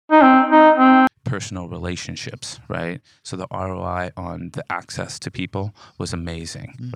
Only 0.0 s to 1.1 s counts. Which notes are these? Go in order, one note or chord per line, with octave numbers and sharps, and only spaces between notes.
D#4
C4
D#4
C4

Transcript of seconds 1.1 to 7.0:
personal relationships, right? So the ROI on the access to people was amazing, mm-hmm.